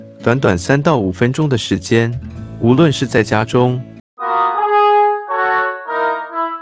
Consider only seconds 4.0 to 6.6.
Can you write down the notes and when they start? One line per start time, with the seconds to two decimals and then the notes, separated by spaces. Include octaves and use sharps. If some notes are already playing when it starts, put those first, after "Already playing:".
4.20 A#3 B3 F4 F#4 A#4 D#6
4.55 G#4
5.29 F#4 A4 C#5
5.87 A#3 D#4 E4 A#4
6.30 E4